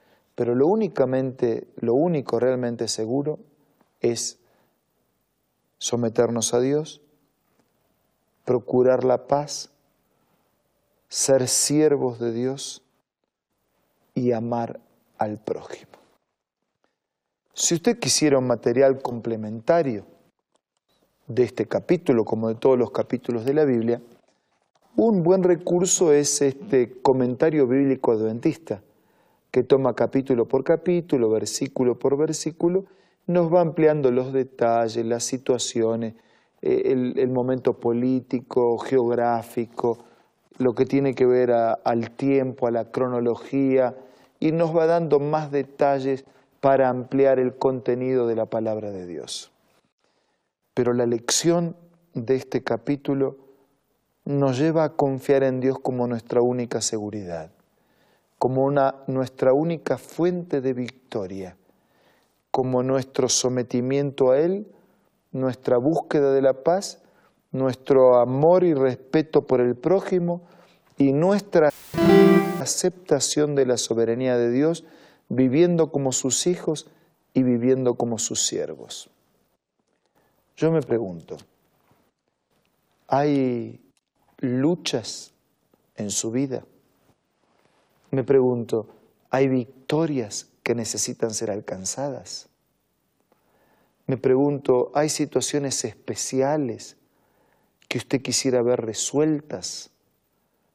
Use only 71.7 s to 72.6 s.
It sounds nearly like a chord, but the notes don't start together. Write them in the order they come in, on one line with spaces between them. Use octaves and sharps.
E3 E4 G3 F3 G4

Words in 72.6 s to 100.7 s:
aceptación de la soberanía de Dios, viviendo como sus hijos y viviendo como sus siervos. Yo me pregunto, ¿hay luchas en su vida? Me pregunto, ¿hay victorias que necesitan ser alcanzadas? Me pregunto, ¿hay situaciones especiales que usted quisiera ver resueltas?